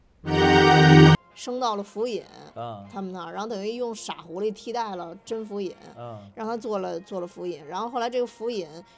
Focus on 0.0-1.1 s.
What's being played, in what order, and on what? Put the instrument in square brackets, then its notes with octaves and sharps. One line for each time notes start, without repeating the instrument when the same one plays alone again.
[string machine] F2 D#3 G4 F#5 A#5 G6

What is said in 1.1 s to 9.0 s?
升到了府尹嗯他们那儿，然后等于用傻狐狸替代了真府尹，嗯让他做了做了府尹。然后后来这个府尹，